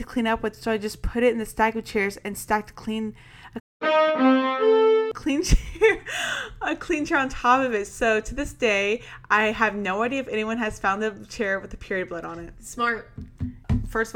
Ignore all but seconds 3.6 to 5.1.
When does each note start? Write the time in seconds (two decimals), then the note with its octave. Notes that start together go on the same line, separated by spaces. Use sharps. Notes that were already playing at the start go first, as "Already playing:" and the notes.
3.82 D#4
4.19 C4
4.60 A4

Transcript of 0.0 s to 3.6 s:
clean up with, so I just put it in the stack of chairs and stacked a clean a